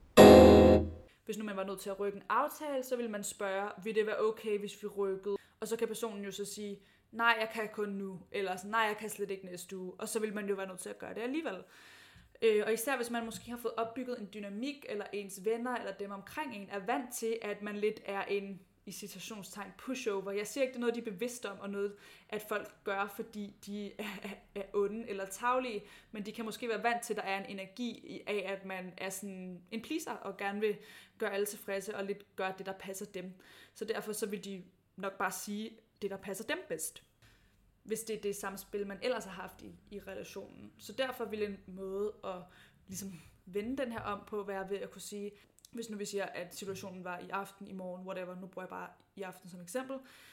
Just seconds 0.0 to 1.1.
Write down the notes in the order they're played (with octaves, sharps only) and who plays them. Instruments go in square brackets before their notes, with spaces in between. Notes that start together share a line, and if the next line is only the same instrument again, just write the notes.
[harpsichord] E2 G#2 B2 C4 D#5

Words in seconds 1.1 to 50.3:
hvis nu man var nødt til at rykke en aftale, så ville man spørge, vil det være okay, hvis vi rykkede? Og så kan personen jo så sige, nej, jeg kan kun nu, eller sådan, nej, jeg kan slet ikke næste uge, og så vil man jo være nødt til at gøre det alligevel. Øh, og især hvis man måske har fået opbygget en dynamik, eller ens venner, eller dem omkring en, er vant til, at man lidt er en i citationstegn pushover. Jeg siger ikke, det er noget, de er bevidste om, og noget, at folk gør, fordi de er, er, onde eller taglige, men de kan måske være vant til, at der er en energi af, at man er sådan en pleaser, og gerne vil gøre alle tilfredse, og lidt gøre det, der passer dem. Så derfor så vil de nok bare sige det, der passer dem bedst hvis det er det samspil, man ellers har haft i, i relationen. Så derfor vil en måde at ligesom vende den her om på være ved at kunne sige, hvis nu vi siger, at situationen var i aften, i morgen, whatever, nu bruger jeg bare i aften som eksempel,